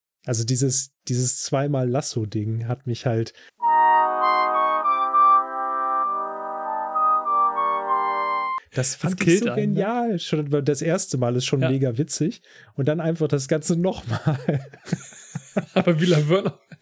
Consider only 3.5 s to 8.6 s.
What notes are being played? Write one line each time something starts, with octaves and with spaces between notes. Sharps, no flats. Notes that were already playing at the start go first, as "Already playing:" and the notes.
G#3 B3 D#4 F#4 A#5
C6
C#6
C4 E4 G4 D6
D6
D6
G3 B3 D#4 G4
A5
D#6
G3 A#3 D4 G4 D6
C#6
C6